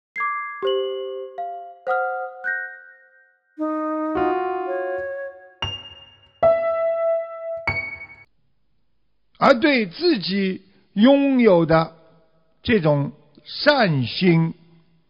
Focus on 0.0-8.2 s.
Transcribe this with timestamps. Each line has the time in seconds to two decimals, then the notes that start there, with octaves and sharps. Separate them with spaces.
0.16 D6 G#6 C7
0.63 G4 C5 F#7
1.38 F5
1.87 C5 F#5 D#6 F6
2.44 F#6 G6 A#6
3.58 D#4
4.15 F4 F#4
4.67 C#5
5.62 F7
6.43 E5
7.67 C#7